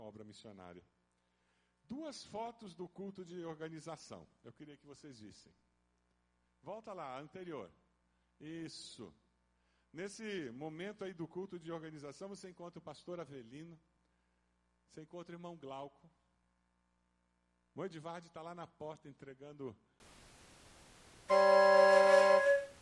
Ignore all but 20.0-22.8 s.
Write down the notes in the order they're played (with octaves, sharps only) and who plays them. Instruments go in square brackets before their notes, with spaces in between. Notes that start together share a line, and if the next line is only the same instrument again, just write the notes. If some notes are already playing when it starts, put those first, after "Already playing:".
[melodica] G3 C6 [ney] C#5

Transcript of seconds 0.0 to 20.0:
a obra missionária. Duas fotos do culto de organização. Eu queria que vocês vissem. Volta lá, anterior. Isso. Nesse momento aí do culto de organização, você encontra o pastor Avelino, você encontra o irmão Glauco. O Edvard está lá na porta entregando,